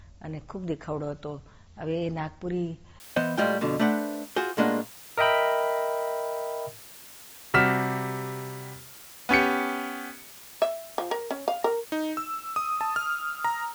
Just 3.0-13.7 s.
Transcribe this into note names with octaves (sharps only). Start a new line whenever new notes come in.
E3 B3 C5 D#5
A2 G3 G#3 F4 G5
F2 B2 D3
A3 D4 B4 C5 F#5
F4 F#4 G#4 C5
A2 G#3 A#3 D4 F4 F#5
A#4 D#5 E5 G5 B5
C3 G3 F#4 F6 B6 E7
B3 C#4 G4 C#7
E5
F3
A#4
C#4
F5
A#4
D#4
E6
D#6
A5
F6
A#5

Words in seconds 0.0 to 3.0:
અને ખૂબ દેખાવડો હતો. હવે એ નાગપુરી